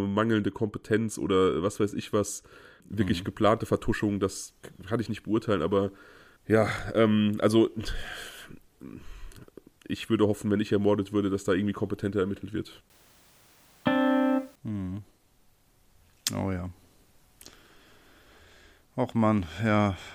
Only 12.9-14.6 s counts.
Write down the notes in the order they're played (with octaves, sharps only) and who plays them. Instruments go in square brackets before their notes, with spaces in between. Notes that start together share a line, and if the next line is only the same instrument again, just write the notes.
[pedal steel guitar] C4 D4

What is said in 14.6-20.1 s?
Mhm. Oh ja. Och Mann, ja,